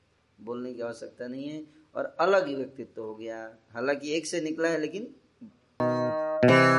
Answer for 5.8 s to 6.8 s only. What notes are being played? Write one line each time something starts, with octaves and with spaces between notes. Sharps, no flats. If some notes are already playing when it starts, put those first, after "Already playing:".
Already playing: B2 D#3
B2
C3 E3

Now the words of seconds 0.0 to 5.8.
बोलने की आवश्यकता नहीं है। और अलग ही व्यक्तित्व हो गया। हालाँकि एक से निकला है, लेकिन